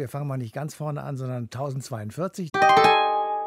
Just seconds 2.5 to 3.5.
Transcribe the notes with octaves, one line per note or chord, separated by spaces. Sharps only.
G4
D#5
C6
A4
G#5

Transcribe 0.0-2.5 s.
Wir fangen mal nicht ganz vorne an, sondern 1042.